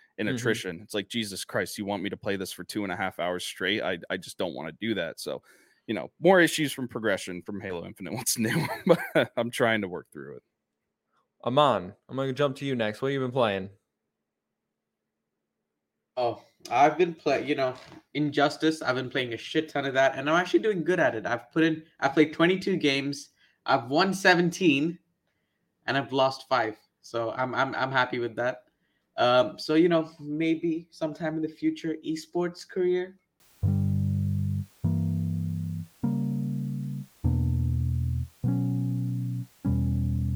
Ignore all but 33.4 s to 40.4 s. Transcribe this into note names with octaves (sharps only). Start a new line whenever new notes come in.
G2 D3 G3
G2 E3 A#3
C#3 G3 A#3
E2 B2 A#3 D4
B2 F#3 C#4
E2 B2 G3 C#4